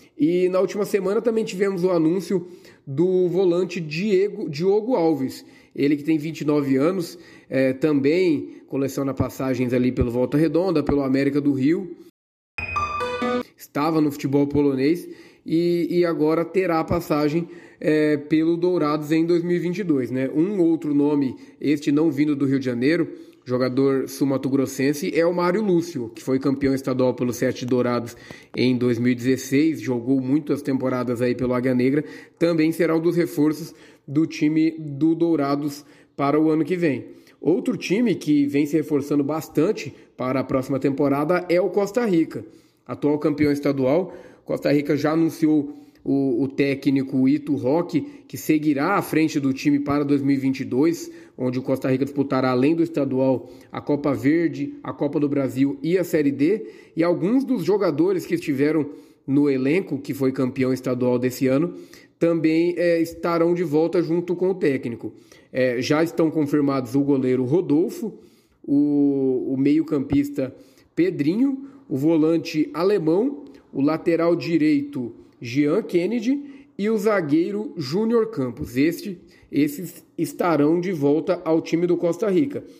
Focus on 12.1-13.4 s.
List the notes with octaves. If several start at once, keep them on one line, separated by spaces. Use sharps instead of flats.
D#7
D6
B4
B3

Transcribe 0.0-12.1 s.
E na última semana também tivemos o anúncio do volante Diego, Diogo Alves. Ele que tem 29 anos, é, também coleciona passagens ali pelo Volta Redonda, pelo América do Rio,